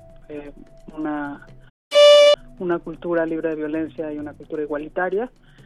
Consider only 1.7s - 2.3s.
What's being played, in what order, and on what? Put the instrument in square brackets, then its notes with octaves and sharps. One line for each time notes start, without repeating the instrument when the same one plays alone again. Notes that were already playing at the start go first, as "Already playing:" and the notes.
[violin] D5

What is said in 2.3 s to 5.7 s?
una cultura libre de violencia y una cultura igualitaria.